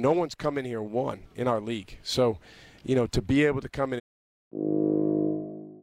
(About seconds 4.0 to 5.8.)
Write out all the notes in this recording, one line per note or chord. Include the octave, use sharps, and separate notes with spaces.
G#1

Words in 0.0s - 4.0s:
no one's come in here one in our league. So, you know, to be able to come in